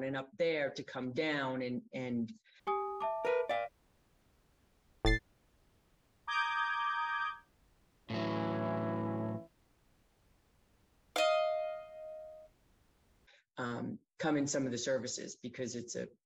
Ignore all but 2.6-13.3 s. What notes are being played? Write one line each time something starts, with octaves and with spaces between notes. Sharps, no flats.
G4 G#5 D#6
E5 A5 D6
A#4 B4
D5 F5
E1 A2 A6 C7
A#5 D6 D#6 G6 G#6
A2 E3 F#3 C#4 E4
D#5 F5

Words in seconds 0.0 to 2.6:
and up there to come down and, and,